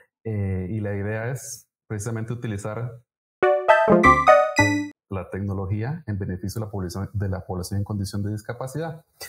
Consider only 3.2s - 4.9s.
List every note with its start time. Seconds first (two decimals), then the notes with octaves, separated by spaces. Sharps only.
3.43 F#4 D5
3.68 D#5 E5 A5 G6
3.88 F3 G#3 A3
4.03 D2 C4 C6 D6 B6
4.27 D5 D#5 F#5 D#6
4.56 G#2 D4 B6 D#7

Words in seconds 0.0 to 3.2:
eh, y la idea es precisamente utilizar